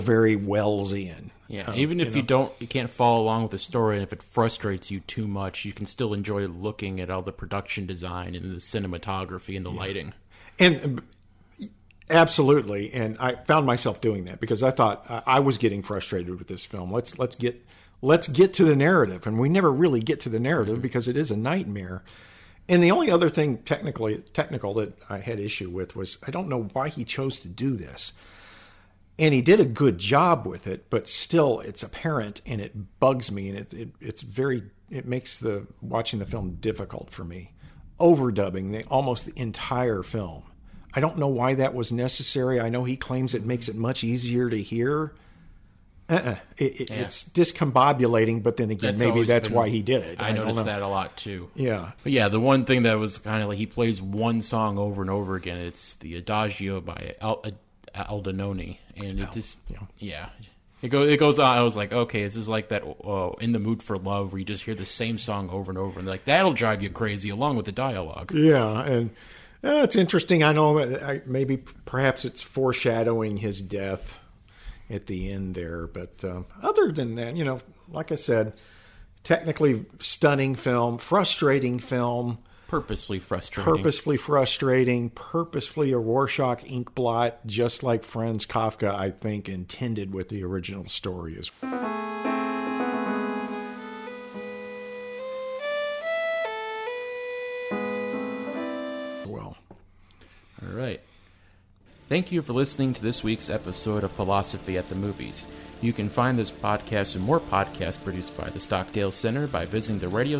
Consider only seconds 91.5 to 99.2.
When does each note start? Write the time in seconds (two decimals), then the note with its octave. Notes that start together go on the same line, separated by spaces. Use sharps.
91.63 C4
91.72 B3
91.82 A3 G#4
92.25 A3 C4
92.67 C4
92.80 B3
92.92 A3
93.06 G#3 B3
93.50 G#4
93.78 A4
94.06 B4
94.34 G#3 B4
95.19 C5
95.61 D5
96.03 E5
96.45 A4
96.87 B4
97.71 G#3 B3
98.13 A3 C4
98.47 D4
98.54 C4 E4 D5